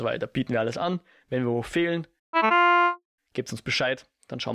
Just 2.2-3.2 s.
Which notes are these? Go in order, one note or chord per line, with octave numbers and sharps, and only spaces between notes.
E4
A3
F4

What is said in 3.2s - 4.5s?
gebt uns Bescheid. Dann schauen